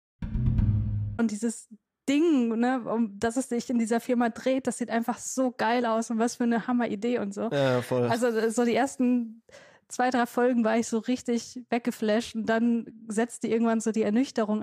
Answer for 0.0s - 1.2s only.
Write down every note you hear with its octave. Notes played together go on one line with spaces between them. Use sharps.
D3
B2
F2
G#2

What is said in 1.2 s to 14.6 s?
und dieses Ding, ne, um das es sich in dieser Firma dreht, das sieht einfach so geil aus und was für eine Hammeridee und so. Ja, voll. Also so die ersten zwei, drei Folgen war ich so richtig weggeflasht und dann setzte irgendwann so die Ernüchterung